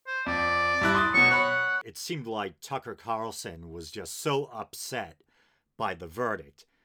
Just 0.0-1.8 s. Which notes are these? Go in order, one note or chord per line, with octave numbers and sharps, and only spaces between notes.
C5
F2 D5
G2 E4 F#6
C6 D#6 A6
B2 F#3 C#6
C#5 F#5 B5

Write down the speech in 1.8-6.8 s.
It seemed like Tucker Carlson was just so upset by the verdict